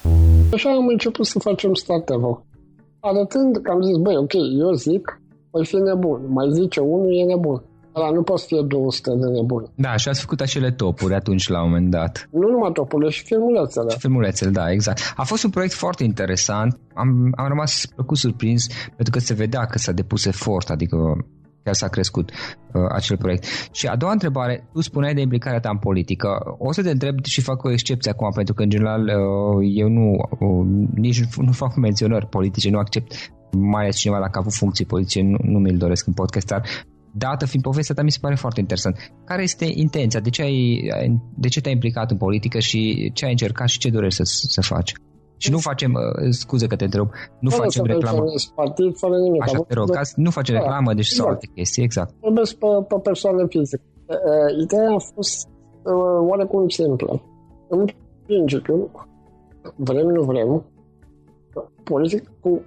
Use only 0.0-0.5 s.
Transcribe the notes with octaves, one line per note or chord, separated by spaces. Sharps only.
E2